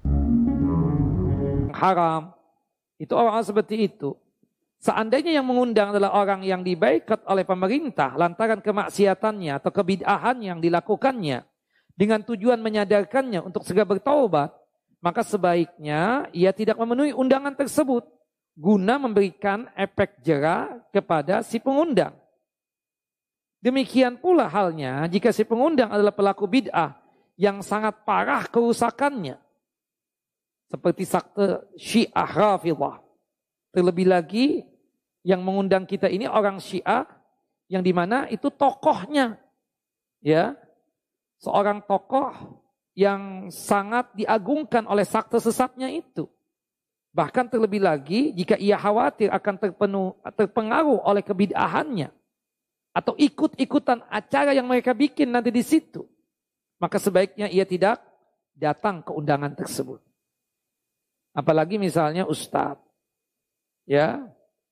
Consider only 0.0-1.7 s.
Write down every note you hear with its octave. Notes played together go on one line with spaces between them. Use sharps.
C#2
A#3
C#4
E2
D3
G#1
F#2
C#3
C#3
D1